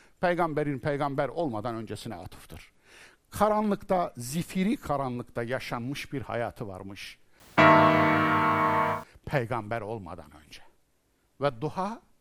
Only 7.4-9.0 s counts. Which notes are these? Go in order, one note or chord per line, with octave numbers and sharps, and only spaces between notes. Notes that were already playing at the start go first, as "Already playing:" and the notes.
G#1 G2 D#3 A#3 A#4 E5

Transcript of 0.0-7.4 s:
peygamberin peygamber olmadan öncesine atıftır. Karanlıkta, zifiri karanlıkta yaşanmış bir hayatı varmış